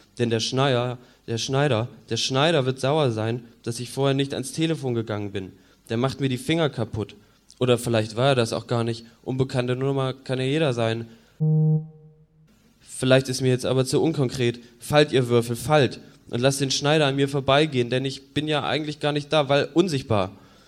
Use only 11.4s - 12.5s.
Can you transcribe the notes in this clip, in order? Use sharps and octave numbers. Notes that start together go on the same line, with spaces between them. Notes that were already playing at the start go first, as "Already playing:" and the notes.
Already playing: D#3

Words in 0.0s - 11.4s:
Denn der Schneider, der Schneider, der Schneider wird sauer sein, dass ich vorher nicht ans Telefon gegangen bin. Der macht mir die Finger kaputt. Oder vielleicht war er das auch gar nicht. Unbekannte Nummer kann ja jeder sein.